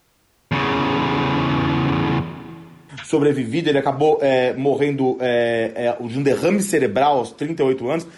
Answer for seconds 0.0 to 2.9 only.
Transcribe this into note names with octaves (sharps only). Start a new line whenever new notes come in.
E2 C#3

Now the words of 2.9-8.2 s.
sobrevivido, ele acabou é, morrendo é, é, de um derrame cerebral aos 38 anos.